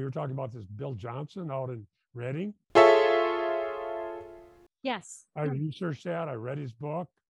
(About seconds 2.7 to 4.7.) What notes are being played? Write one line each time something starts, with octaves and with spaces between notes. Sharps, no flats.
F4 G#4 A4 C#5 E5